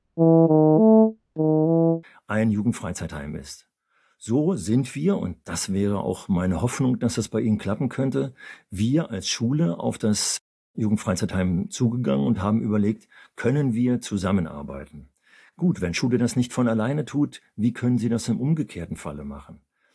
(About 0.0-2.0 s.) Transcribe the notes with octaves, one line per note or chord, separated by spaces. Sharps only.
E3
D#3
A3
D#3
E3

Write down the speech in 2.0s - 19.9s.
ein Jugendfreizeitheim ist. So sind wir, und das wäre auch meine Hoffnung, dass das bei Ihnen klappen könnte, wir als Schule auf das Jugendfreizeitheim zugegangen und haben überlegt, können wir zusammenarbeiten? Gut, wenn Schule das nicht von alleine tut, wie können Sie das im umgekehrten Falle machen?